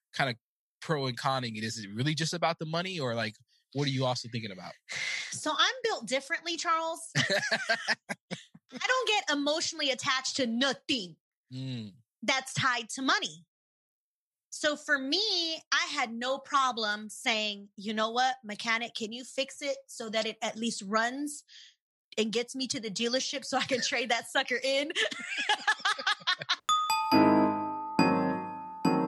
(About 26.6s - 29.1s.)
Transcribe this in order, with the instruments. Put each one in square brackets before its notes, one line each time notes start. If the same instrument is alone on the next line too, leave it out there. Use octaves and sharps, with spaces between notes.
[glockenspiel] D#6
A5
[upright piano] G#2 D#3 G#3 C4 E4 [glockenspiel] A5
[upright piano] G#2 D#3 F#3 C4 [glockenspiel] A5
[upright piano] D#3 F#3 C4 [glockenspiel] A5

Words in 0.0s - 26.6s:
kind of pro and conning it? Is it really just about the money, or like what are you also thinking about? So I'm built differently, Charles. I don't get emotionally attached to nothing Mm, that's tied to money. So for me, I had no problem saying, you know what, mechanic, can you fix it so that it at least runs and gets me to the dealership so I can trade that sucker in?